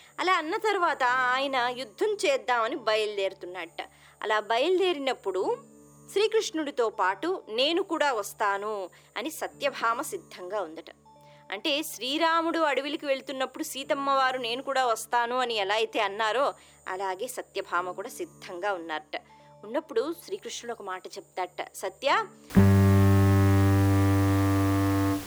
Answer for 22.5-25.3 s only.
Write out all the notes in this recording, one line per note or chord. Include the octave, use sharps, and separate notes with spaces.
G2 G3